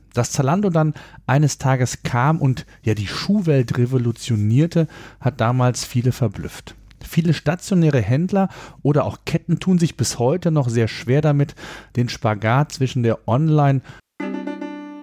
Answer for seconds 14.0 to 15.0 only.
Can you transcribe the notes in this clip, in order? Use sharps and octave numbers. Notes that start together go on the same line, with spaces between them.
G3 C4 D4 G4
D4
D4
D4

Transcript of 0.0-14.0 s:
Dass Zalando dann eines Tages kam und ja die Schuhwelt revolutionierte, hat damals viele verblüfft. Viele stationäre Händler oder auch Ketten tun sich bis heute noch sehr schwer damit, den Spagat zwischen der Online-